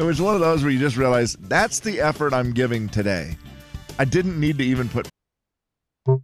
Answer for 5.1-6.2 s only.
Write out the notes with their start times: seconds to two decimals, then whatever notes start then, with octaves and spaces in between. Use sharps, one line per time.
6.07 C3